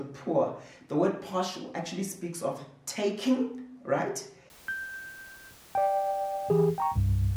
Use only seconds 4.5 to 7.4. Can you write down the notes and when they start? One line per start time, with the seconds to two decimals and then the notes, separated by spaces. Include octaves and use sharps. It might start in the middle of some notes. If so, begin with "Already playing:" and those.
4.68 G6
5.75 D5 G5
6.50 E3 G4 G#4
6.78 G5 A#5 C#6
6.96 C2 G2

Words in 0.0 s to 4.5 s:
poor, the word partial actually speaks of taking, right?